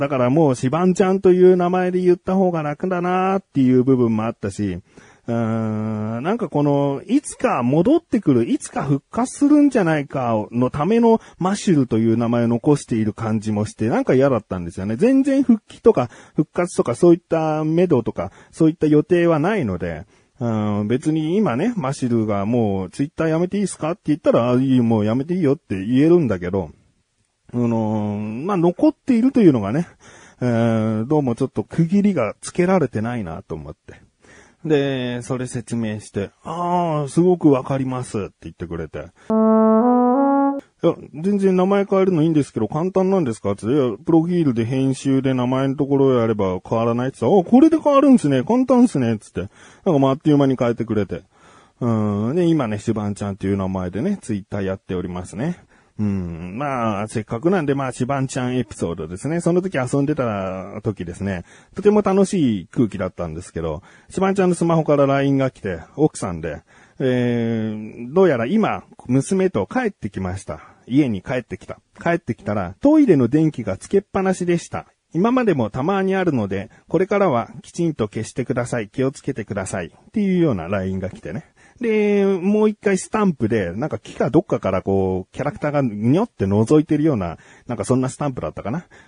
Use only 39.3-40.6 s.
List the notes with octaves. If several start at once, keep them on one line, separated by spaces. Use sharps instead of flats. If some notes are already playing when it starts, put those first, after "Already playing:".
Already playing: A3
B3
C#4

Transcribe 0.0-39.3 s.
だからもう、シバンちゃんという名前で言った方が楽だなっていう部分もあったし、うん、なんかこの、いつか戻ってくる、いつか復活するんじゃないかのためのマッシュルという名前を残している感じもして、なんか嫌だったんですよね。全然復帰とか復活とかそういったメドとか、そういった予定はないので、うん、別に今ね、マシルがもうツイッターやめていいですかって言ったら、あいい、もうやめていいよって言えるんだけど、あのー、まあ、残っているというのがね、えー、どうもちょっと区切りがつけられてないなと思って。で、それ説明して、ああ、すごくわかりますって言ってくれて。